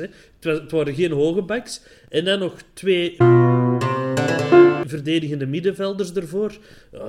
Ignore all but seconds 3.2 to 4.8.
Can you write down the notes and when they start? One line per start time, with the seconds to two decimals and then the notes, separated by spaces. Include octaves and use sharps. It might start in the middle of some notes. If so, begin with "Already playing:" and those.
Already playing: B2 F4
3.81 C3
4.17 D3
4.28 E3
4.39 D3
4.52 F4